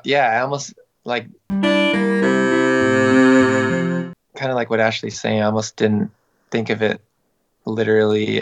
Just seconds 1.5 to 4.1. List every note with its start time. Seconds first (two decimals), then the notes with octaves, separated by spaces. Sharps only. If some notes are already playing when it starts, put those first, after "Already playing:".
Already playing: G3
1.63 D4 E4
1.93 G3 A#3
2.22 C3 E4
2.52 E4
2.81 A2
3.11 C4
3.40 A2
3.70 F3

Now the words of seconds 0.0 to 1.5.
yeah, I almost like